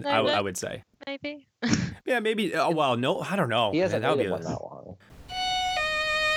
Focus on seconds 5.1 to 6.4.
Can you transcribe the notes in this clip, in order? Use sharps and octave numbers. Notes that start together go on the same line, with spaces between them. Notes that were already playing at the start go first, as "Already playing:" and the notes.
F#5
D#5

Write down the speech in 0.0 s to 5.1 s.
I, I, w- I Nolan? would say. Maybe. Yeah, maybe. Oh well, no, I don't know. He hasn't Man, that'd made be one a- that long.